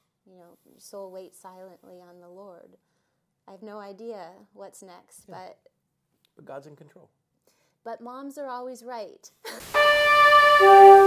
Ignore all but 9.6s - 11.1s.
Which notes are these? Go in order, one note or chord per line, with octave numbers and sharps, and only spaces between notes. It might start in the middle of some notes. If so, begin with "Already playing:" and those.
D5
G4